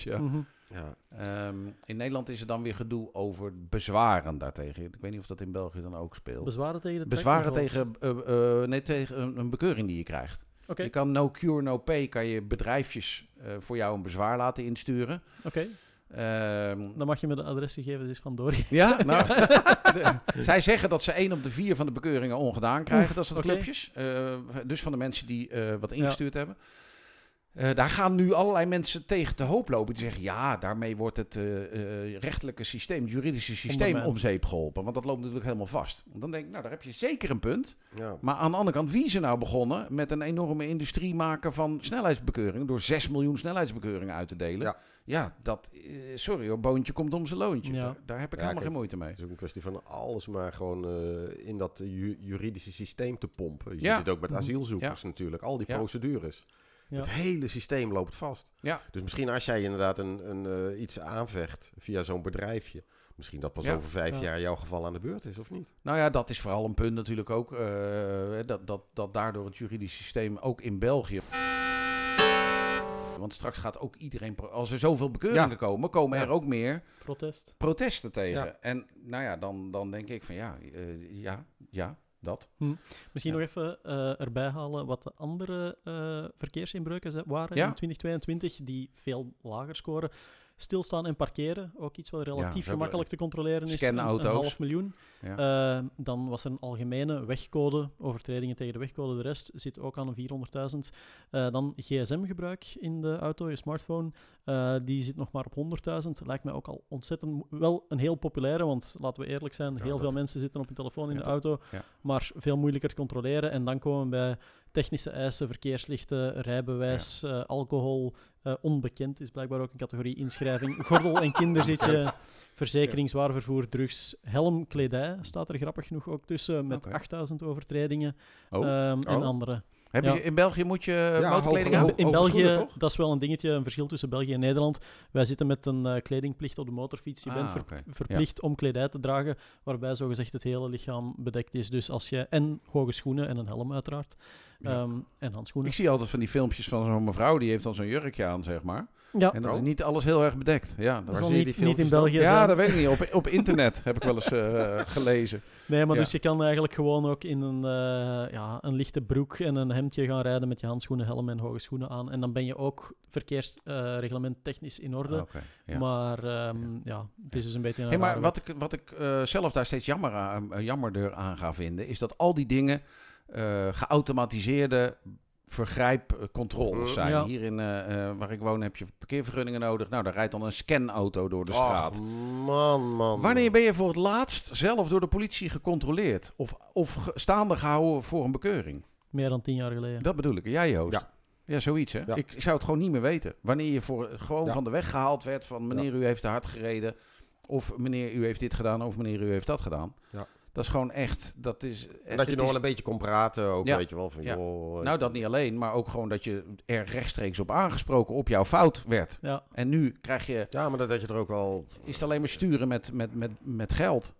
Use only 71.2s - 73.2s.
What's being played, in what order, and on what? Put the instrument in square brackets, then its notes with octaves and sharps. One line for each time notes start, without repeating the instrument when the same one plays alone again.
[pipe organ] C4 B4
[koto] G3 A4 C#5